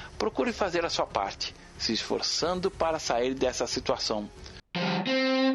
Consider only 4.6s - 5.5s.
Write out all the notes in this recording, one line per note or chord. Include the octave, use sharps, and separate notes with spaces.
F3 G3
C4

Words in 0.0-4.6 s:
Procure fazer a sua parte, se esforçando para sair dessa situação.